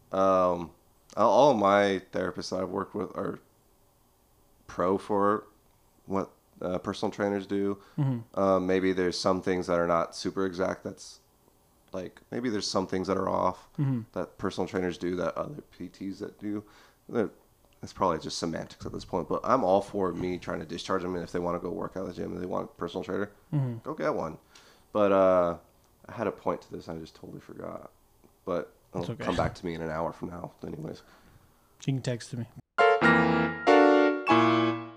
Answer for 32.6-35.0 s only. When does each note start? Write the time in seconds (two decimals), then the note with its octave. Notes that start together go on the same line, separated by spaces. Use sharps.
32.78 A4 A#4 C#5 F5 C6 F6
33.01 F2 E3 A#3 F6 A#6
33.67 D4 F#4 A4 A#4 F5
34.27 A#2 E4 G#5 C#6 E7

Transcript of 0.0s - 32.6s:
Um, all- all my therapists that I've worked with are pro for what uh, personal trainers do. hmm Um, maybe there's some things that are not super exact. That's like maybe there's some things that are off hmm that personal trainers do that other PTs that do. They're- It's probably just semantics at this point, but I'm all for me trying to discharge them. And if they want to go work out at the gym and they want a personal trainer, hmm go get one. But uh, I had a point to this. I just totally forgot. But it'll okay. come back to me in an hour from now. Anyways. You can text to me.